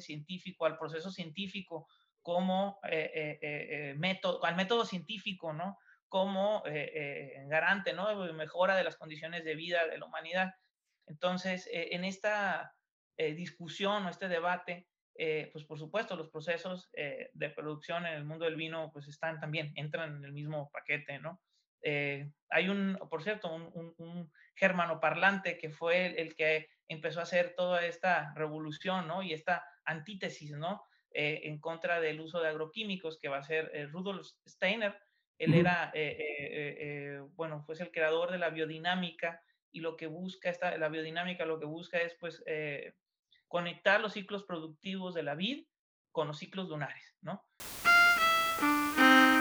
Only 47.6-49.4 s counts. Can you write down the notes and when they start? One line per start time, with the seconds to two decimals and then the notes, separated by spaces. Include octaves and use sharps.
47.85 F5
48.20 E5
48.61 D4
48.95 C4 D#4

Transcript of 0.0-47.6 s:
científico, al proceso científico, como método, al método científico, ¿no? Como garante, ¿no? De mejora de las condiciones de vida de la humanidad. Entonces, en esta discusión o este debate, eh, pues por supuesto los procesos eh, de producción en el mundo del vino pues están también, entran en el mismo paquete, ¿no? Eh, hay un, por cierto, un, un, germano parlante que fue el, que empezó a hacer toda esta revolución, ¿no? Y esta antítesis, ¿no? en contra del uso de agroquímicos, que va a ser Rudolf Steiner. Él era, bueno, fue el creador de la biodinámica y lo que busca, esta, la biodinámica lo que busca es, pues, conectar los ciclos productivos de la vid con los ciclos lunares, ¿no?